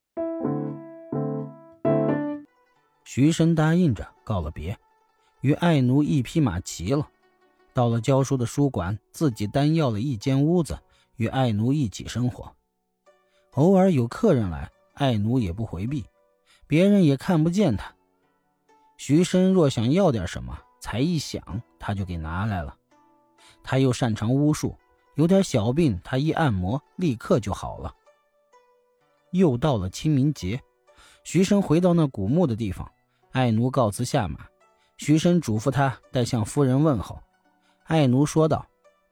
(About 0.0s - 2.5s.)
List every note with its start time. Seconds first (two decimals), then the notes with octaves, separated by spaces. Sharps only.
0.17 E4 E5
0.40 D3 A3 C4
1.12 D3 A3 C4
1.85 D3 A3 C4 E4 E5
2.08 D4 D5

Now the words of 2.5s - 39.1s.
徐生答应着，告了别。与爱奴一匹马骑了，到了教书的书馆，自己单要了一间屋子，与爱奴一起生活。偶尔有客人来，爱奴也不回避，别人也看不见他。徐生若想要点什么，才一想，他就给拿来了。他又擅长巫术，有点小病，他一按摩，立刻就好了。又到了清明节，徐生回到那古墓的地方，爱奴告辞下马。徐生嘱咐他带向夫人问候，爱奴说道